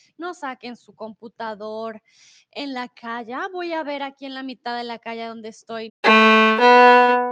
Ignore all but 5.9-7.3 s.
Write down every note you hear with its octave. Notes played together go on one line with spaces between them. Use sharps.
A3
B3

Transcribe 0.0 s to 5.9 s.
no saquen su computador en la calle. Ah, voy a ver aquí en la mitad de la calle donde estoy.